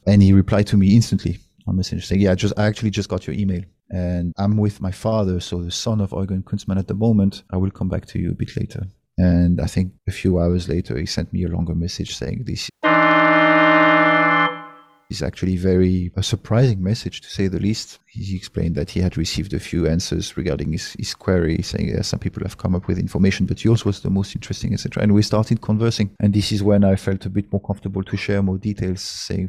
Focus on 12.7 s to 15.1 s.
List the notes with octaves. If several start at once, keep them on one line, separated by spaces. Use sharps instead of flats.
E3 D4 D#4 C6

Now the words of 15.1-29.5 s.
is actually very a surprising message to say the least. He explained that he had received a few answers regarding his, his query, saying yeah, some people have come up with information, but yours was the most interesting, etc. And we started conversing. And this is when I felt a bit more comfortable to share more details, saying,